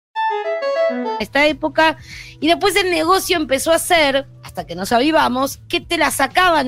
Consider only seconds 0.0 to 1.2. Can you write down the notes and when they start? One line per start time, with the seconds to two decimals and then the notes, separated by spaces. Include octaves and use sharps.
0.16 A5
0.30 G#4
0.44 E5
0.62 C#5
0.76 E5
0.90 B3
1.04 A4